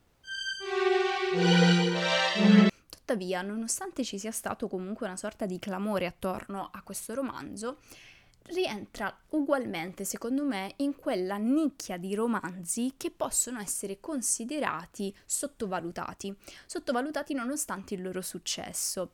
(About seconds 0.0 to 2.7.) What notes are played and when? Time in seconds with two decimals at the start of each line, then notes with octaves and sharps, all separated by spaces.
0.22 G6
0.58 F#4 G4
1.31 F3 A#4 B4 G5 F#6
1.91 C5 D5 E5 G5 A#5
2.32 F#3 G#3 A4 E5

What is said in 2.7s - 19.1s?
Tuttavia, nonostante ci sia stato comunque una sorta di clamore attorno a questo romanzo, rientra ugualmente, secondo me, in quella nicchia di romanzi che possono essere considerati sottovalutati, sottovalutati nonostante il loro successo.